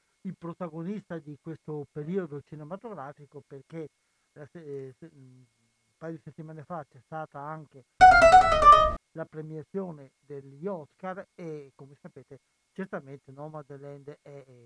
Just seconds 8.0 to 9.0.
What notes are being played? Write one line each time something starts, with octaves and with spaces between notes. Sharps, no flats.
F#5
F5
E5
F#5
E5
D#5
D5
D#5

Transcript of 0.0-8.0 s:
il protagonista di questo periodo cinematografico perché eh, un paio di settimane fa c'è stata anche